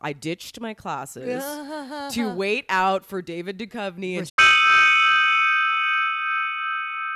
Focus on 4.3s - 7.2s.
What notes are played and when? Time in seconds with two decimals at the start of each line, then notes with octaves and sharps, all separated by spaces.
4.38 D#6 E6 G6 C#7 D#7 F#7